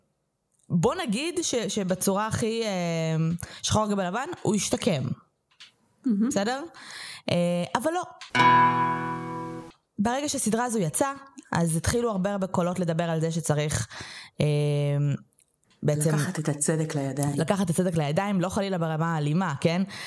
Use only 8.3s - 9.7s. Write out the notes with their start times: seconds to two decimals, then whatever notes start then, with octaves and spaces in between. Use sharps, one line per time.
8.35 B2 E3